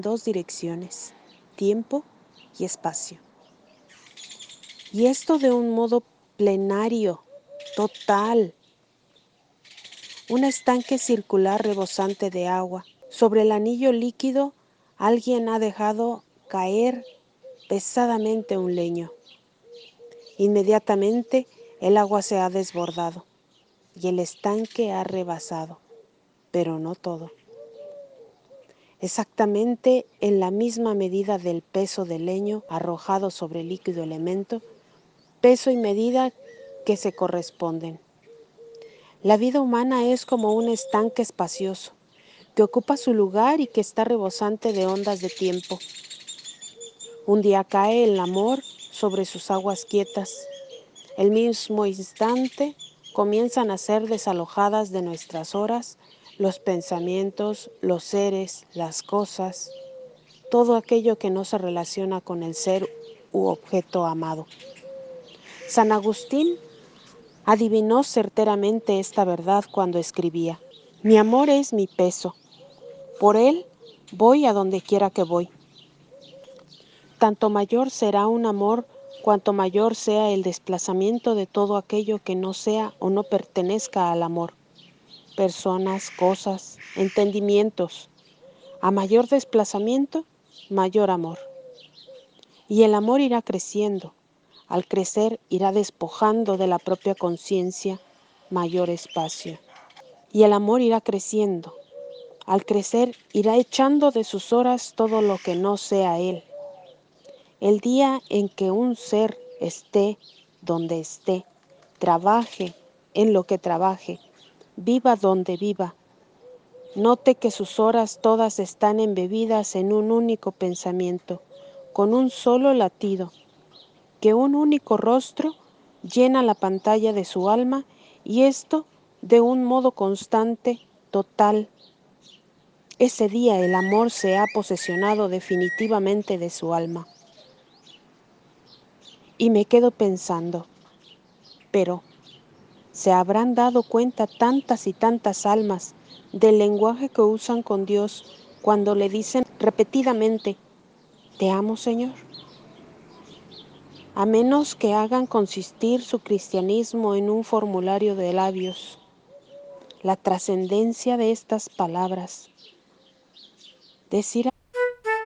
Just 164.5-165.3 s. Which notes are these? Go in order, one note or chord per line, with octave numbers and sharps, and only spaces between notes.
B4
A4